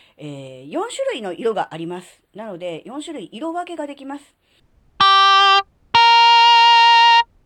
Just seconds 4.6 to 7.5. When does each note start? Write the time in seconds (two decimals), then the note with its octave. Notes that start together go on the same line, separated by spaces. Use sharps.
5.01 G4
5.95 A#4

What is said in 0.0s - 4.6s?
えー、4種類の色があります。なので、4種類色分けができます。